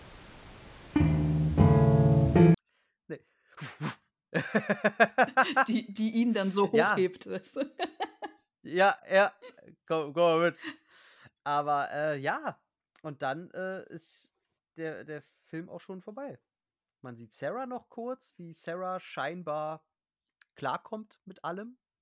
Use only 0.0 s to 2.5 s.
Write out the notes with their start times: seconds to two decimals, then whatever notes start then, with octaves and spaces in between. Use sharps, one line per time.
0.96 D#2 D4
1.58 D#2 A2 C#3
2.35 E3 F3 F4 A4